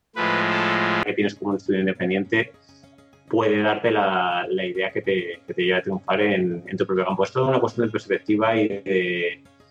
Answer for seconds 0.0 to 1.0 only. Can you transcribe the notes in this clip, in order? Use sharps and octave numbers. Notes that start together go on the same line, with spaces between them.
A2 F3 G#3 B4
A4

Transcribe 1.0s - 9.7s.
que tienes como un estudio independiente puede darte la, la idea que te, que te lleve a triunfar en, en tu propio campo. Es toda una cuestión de perspectiva y de,